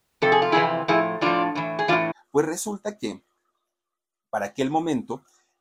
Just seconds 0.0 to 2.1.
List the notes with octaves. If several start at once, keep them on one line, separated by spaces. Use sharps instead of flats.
F2 C3 A4
G#4
F4
F2 C3 E3 E4 G#4
A2 F3 E4 G#4
A2 F3 D4 F4
A2 E3
G#4
A2 E3 D4 F4